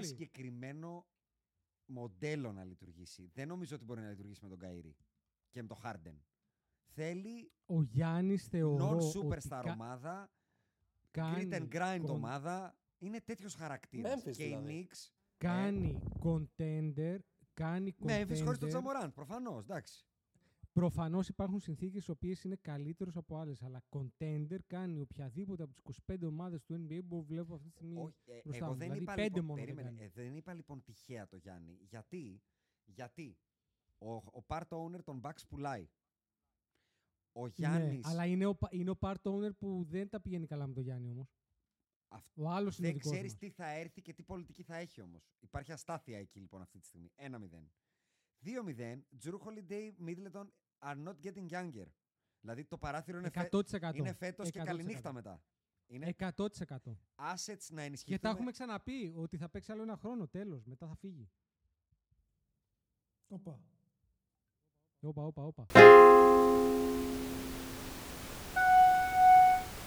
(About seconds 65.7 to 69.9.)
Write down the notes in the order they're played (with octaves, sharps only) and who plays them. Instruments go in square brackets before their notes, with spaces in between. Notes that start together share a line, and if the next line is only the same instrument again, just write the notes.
[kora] C4 F4 G#4
[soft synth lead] F#5